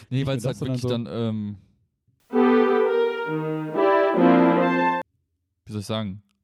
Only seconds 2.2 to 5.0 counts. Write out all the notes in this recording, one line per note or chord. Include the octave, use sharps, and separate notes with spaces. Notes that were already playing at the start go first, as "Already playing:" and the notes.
B3 G4 A4
A#4
D#3
E4 G4 D5
F3 A#3 C4 D4 E4
C5 A5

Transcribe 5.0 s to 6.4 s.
wie soll ich sagen,